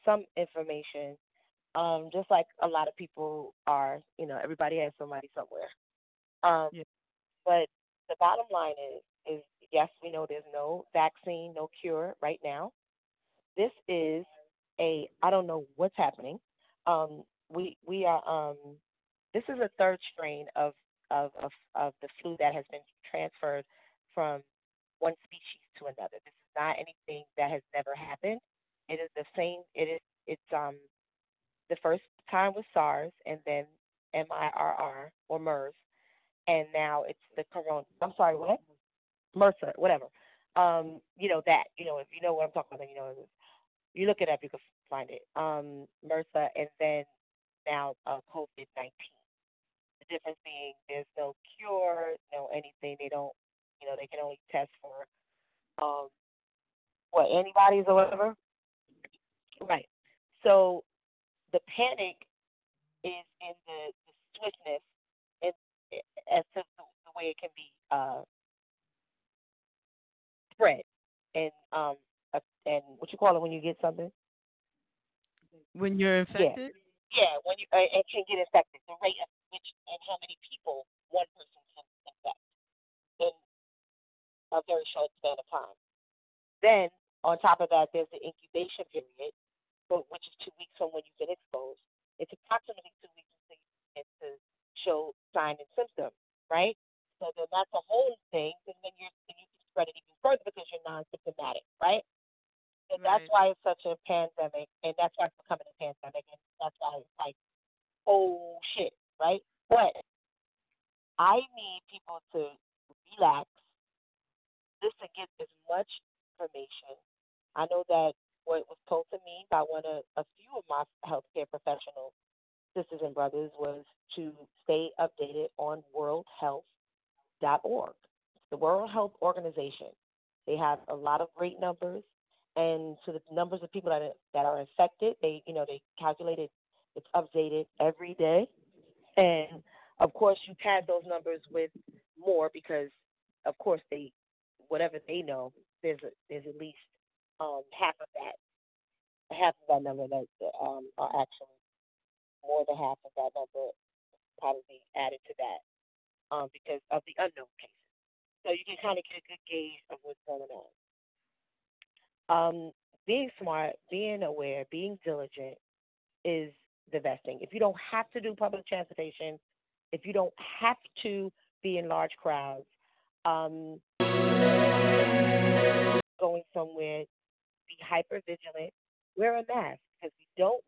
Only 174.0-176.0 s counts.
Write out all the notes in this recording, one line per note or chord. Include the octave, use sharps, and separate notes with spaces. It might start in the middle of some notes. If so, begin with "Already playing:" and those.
Already playing: A#2 F#3 B3 C#5 E5
B4 D#5
A#2 F#3 B3 C#5
B4 D#5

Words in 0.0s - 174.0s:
some information, um, just like a lot of people are. You know, everybody has somebody somewhere. Um, But the bottom line is, is yes, we know there's no vaccine, no cure right now. This is a I don't know what's happening. Um, we we are um, this is a third strain of of of, of the flu that has been transferred from one species to another. This is not anything that has never happened. It is the same. It is it's um the first time was SARS and then MIRR or MERS, and now it's the corona. I'm sorry, what? MRSA, whatever. Um, you know that. You know if you know what I'm talking about, you know. You look it up, you can find it. Um, MRSA, and then now uh, COVID 19. The difference being there's no cure, no anything. They don't, you know, they can only test for um, what antibodies or whatever. Right. So the panic is in the, the swiftness and as to the, the way it can be uh, spread and um uh, and what you call it when you get something. When you're infected? Yeah, yeah when you uh, it can get infected. The rate at which and how many people one person can infect in a very short span of time. Then On top of that, there's the incubation period, which is two weeks from when you've been exposed. It's approximately two weeks until you begin to show sign and symptom, right? So then that's a whole thing, and then you're then you can spread it even further because you're non-symptomatic, right? And that's why it's such a pandemic, and that's why it's becoming a pandemic, and that's why it's like, oh shit, right? But I need people to relax, listen, get as much information. I know that what was told to me by one of a few of my healthcare professional sisters and brothers was to stay updated on worldhealth.org. The World Health Organization. They have a lot of great numbers, and so the numbers of people that are, that are infected, they you know they calculated it's updated every day, and of course you pad those numbers with more because of course they whatever they know there's a, there's at least um, half of that half of that number that um, are actually more than half of that number probably added to that um, because of the unknown cases. So you can kind of get a good gauge of what's going on. Um, being smart, being aware, being diligent is the best thing. If you don't have to do public transportation, if you don't have to be in large crowds, um,